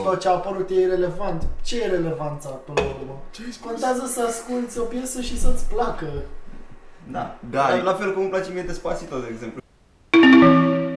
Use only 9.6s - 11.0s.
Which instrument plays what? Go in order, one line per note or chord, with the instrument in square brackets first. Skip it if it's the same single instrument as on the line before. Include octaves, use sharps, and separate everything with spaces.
[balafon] E4
C4
E4
E3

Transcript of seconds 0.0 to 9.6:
tot ce a apărut e irrelevant. Ce e relevanța până la urmă? Contează să asculti o piesă și să-ți placă. Da. Da, Dar e- la fel cum îmi place mie Despacito, de exemplu.